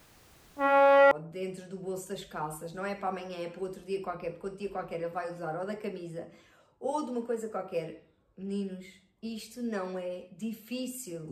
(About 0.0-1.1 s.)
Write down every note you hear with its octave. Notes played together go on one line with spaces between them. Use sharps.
C#4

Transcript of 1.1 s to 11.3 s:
ou dentro do bolso das calças, não é para amanhã, é para outro dia qualquer, porque outro dia qualquer ele vai usar, ou da camisa, ou de uma coisa qualquer. Meninos, isto não é difícil.